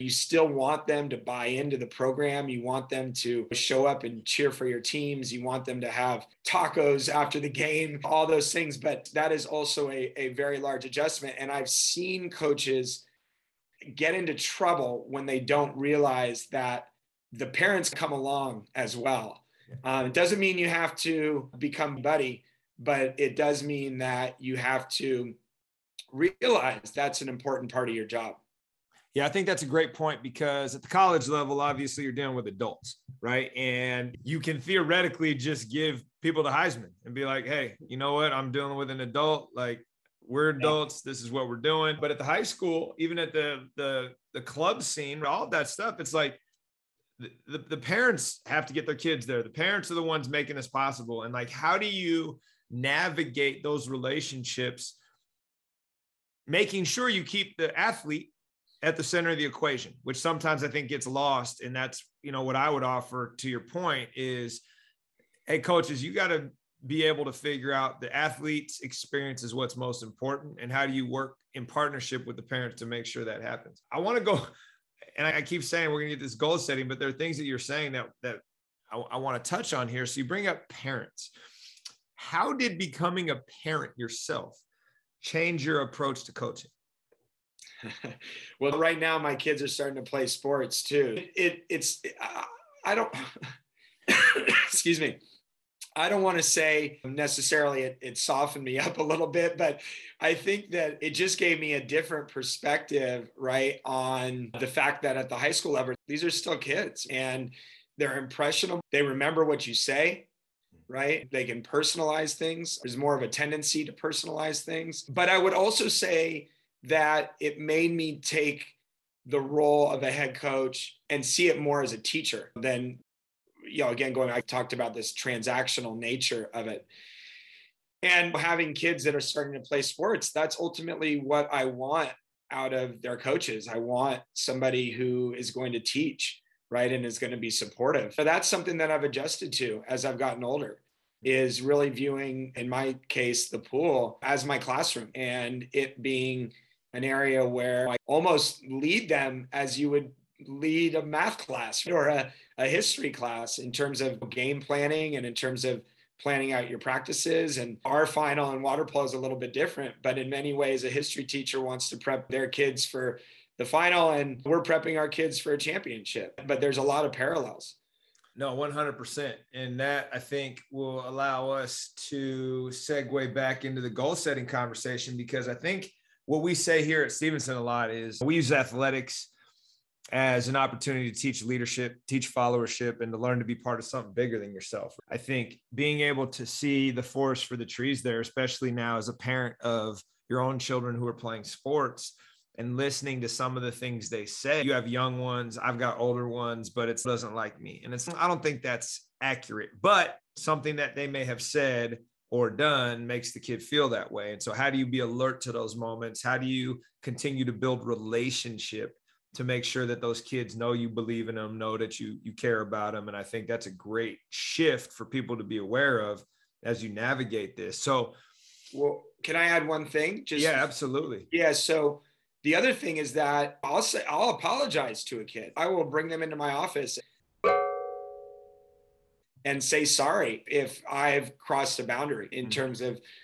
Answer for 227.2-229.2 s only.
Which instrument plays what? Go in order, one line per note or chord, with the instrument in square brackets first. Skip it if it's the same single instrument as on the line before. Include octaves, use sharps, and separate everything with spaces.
[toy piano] G#4 A#4 B4 C#5 F#5